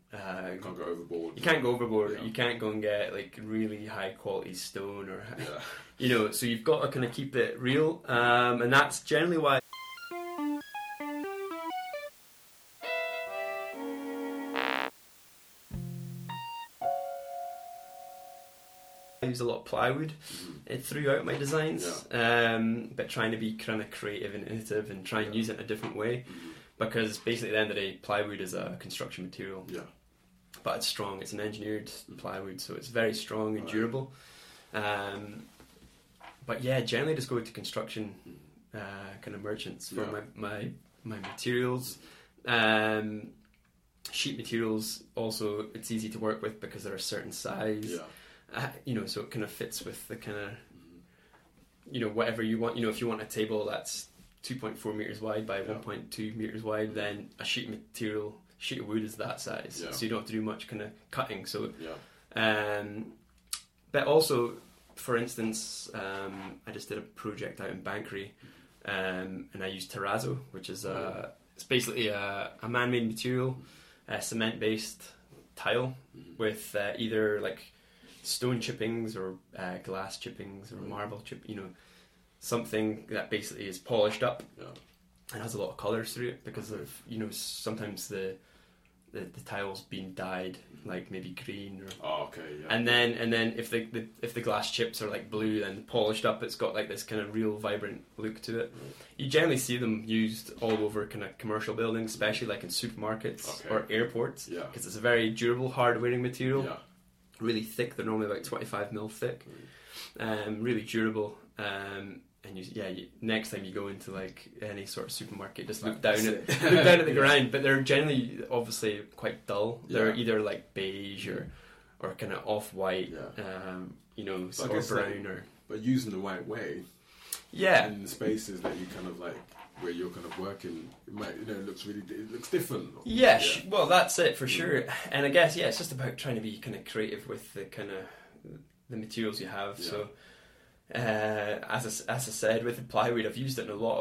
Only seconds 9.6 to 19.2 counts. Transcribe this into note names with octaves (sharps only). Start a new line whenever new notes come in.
C6
F6
F4
D4
G#6
G#5
D4
G4
E4
F#5
D5
B4 E5 F5
G4 D5 E5
D#2 C#4 A#4
C2
C3 F3
A#5
C#5 F5 F#5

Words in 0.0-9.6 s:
Uh, you can't go overboard you can't go overboard. Yeah. You can't go and get like really high quality stone or yeah you know. So you've got to kind of keep it real, um, and that's generally why I